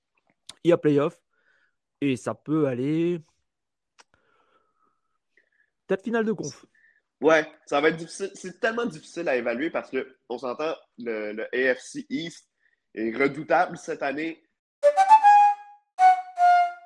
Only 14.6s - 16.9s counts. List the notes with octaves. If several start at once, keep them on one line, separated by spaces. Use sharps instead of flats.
D5
G5
A5
G#5
F#5
F5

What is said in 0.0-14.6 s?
il y a playoff. Et ça peut aller. Peut-être finale de conf. Ouais, ça va être difficile. C'est tellement difficile à évaluer parce qu'on s'entend, le, AFC East est redoutable cette année.